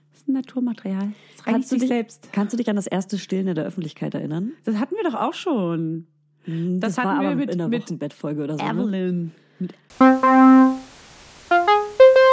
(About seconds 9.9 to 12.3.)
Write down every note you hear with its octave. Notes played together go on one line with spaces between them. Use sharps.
C4
C4
F4
G#4
C5
C5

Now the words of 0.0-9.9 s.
ist ein Naturmaterial. Das Kannst du, dich, selbst. kannst du dich an das erste Stillen in der Öffentlichkeit erinnern? Das hatten wir doch auch schon. Das, hatten war wir aber mit, in der mit Wochenbettfolge oder so. Ne? Evelyn. Mit